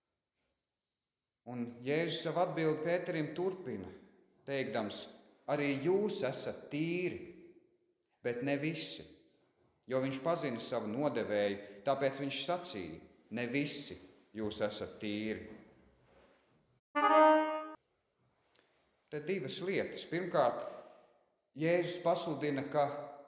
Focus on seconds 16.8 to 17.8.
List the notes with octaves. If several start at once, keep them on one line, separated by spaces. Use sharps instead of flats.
D4
G#4
D#4